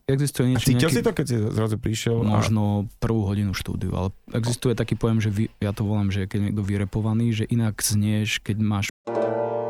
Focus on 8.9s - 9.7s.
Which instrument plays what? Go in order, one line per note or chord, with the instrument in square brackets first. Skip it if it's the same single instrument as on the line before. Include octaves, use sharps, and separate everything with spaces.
[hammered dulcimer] A#2 [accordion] G3
[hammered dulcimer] A2
A#2
[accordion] G3